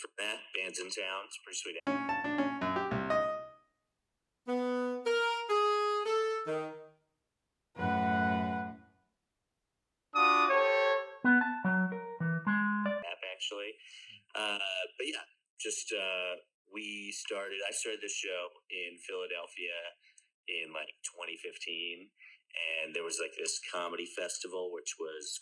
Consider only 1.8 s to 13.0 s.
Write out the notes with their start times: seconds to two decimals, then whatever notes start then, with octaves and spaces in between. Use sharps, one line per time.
1.87 C#4
2.09 A5
2.24 D4
2.38 C#4
2.61 F#2
2.76 G4
2.91 C2
3.10 D#5
4.47 B3
5.06 A#4
5.49 G#4
6.04 A4
6.47 D#3
7.77 F#2 A2 B4 F#5
10.16 D4 F4 F#4 D6 D#6
10.50 G4 A4 C5 C#5
11.24 B3
11.41 A5
11.64 F#3
11.92 A#4
12.20 E3
12.47 G#3
12.86 D5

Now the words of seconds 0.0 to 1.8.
for that. Bands in Town. It's a pretty sweet